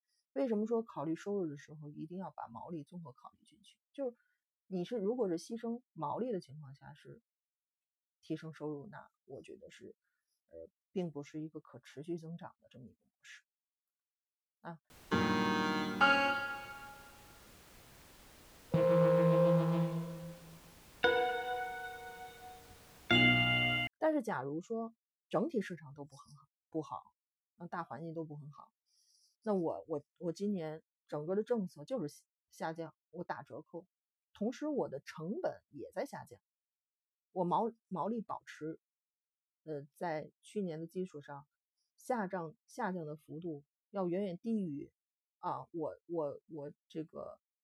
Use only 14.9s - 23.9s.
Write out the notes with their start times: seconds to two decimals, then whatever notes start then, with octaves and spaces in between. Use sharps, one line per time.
15.12 G2 A#2 D#3 F#3
16.01 C#4 F6
18.74 E3 A#4 C5
21.04 A#4 B4 F#5
23.11 B1 F5 C7 F7 F#7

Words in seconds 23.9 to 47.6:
但是假如说整体市场都不很好不好，那大环境都不很好，那我我我今年整个的政策就是下降，我打折扣。同时，我的成本也在下降，我毛毛利保持，呃，在去年的基础上下降下降的幅度要远远低于啊，我我我这个